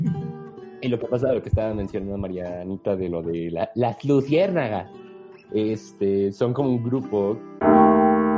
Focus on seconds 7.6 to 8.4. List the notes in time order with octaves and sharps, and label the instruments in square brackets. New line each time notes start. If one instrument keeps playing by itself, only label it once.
[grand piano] D#2 D#3 A3